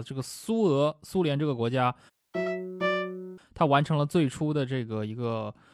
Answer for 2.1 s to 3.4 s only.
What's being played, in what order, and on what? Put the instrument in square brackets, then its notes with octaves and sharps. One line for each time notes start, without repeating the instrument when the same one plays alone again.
[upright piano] F#3 [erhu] E5
[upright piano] F#3 [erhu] D5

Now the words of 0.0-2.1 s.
这个苏俄、苏联这个国家，